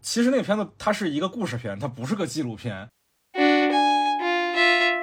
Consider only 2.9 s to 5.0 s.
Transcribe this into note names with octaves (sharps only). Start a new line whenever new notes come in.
D4 F#4
G#5
F4
F4 E5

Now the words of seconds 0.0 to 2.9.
其实那个片子它是一个故事片，它不是个纪录片。